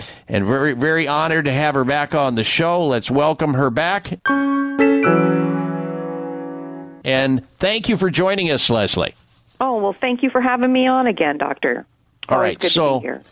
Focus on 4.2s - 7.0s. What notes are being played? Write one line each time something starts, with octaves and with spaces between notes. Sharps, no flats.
C#4 C#6 G6
C#4 A4 B6 E7
E3 F#3 C#4 E6 F#6 D7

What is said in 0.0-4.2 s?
And very, very honored to have her back on the show. Let's welcome her back.